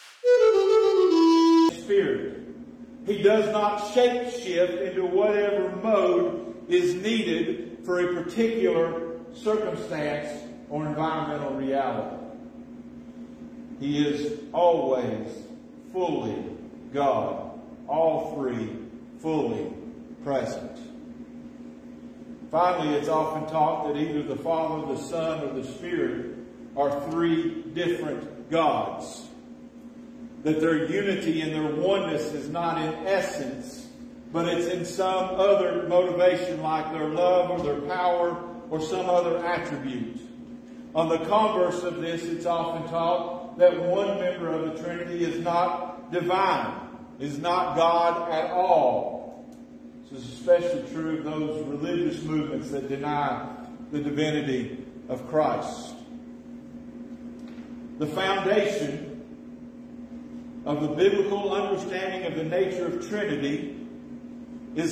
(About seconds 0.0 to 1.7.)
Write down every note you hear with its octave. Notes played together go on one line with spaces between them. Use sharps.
B4
A4
G4
A4
G4
F#4
E4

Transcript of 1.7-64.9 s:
Spirit. He does not shape shift into whatever mode is needed for a particular circumstance or environmental reality. He is always fully God, all three fully present. Finally, it's often taught that either the Father, the Son, or the Spirit are three different gods. That their unity and their oneness is not in essence, but it's in some other motivation like their love or their power or some other attribute. On the converse of this, it's often taught that one member of the Trinity is not divine, is not God at all, this is especially true of those religious movements that deny the divinity of Christ. The foundation of the biblical understanding of the nature of Trinity is